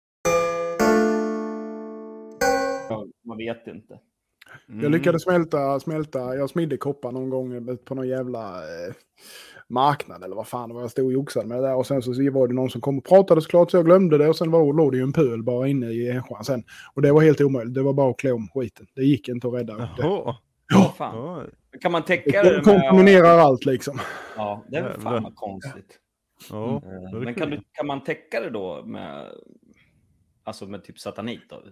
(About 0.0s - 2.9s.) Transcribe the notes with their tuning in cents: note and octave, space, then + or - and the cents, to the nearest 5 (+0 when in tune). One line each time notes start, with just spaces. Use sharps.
E3 +45 G#4 -5 D6 +30
A3 +0 D4 +5 F4 +0
C#4 -35 B4 +0 G5 +0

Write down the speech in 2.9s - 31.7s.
jag, man vet inte. Jag lyckades smälta, smälta, jag smidde koppar någon gång på någon jävla eh, marknad eller vad fan det var. Jag stod och joxade med det där och sen så var det någon som kom och pratade såklart så jag glömde det och sen var, låg det ju en pöl bara inne i ässjan sen. Och det var helt omöjligt, det var bara att klä om skiten. Det gick inte att rädda upp det. Jaha. Ja. Fan. Ja. Kan man täcka Det det med... kontaminerar allt liksom. Ja, det är väl fan vad konstigt. Ja, Eh, Men kan, du, kan man täcka det då med, alltså med typ satanit då?